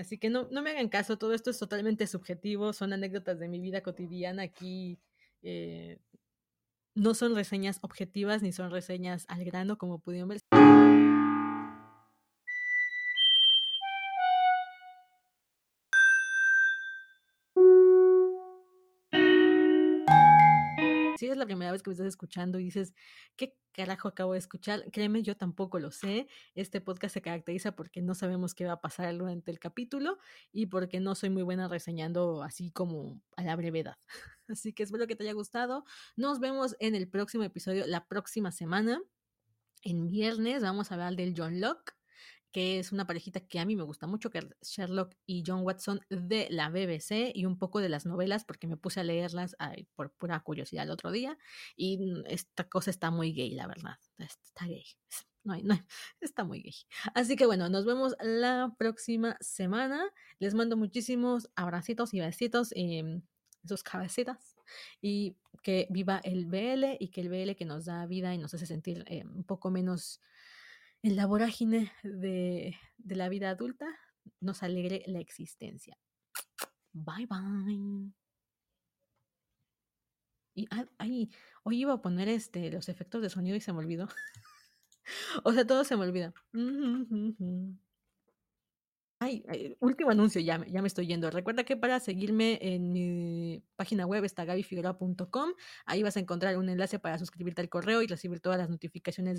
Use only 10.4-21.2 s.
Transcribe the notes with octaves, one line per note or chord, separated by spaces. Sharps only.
A2 D3 G#4
B6
G7
G5
F#5
G6
F#4
D#4 F#4
D#2 G5 G#5
C7
D#4 B4